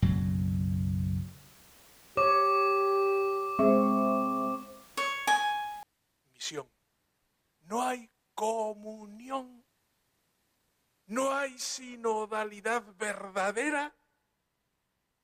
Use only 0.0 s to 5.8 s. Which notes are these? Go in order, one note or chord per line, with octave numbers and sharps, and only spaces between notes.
F#1 B1 F#2 F#3
G4 C#5 D6
G#3 C4 E5 C#6
C#5
G#5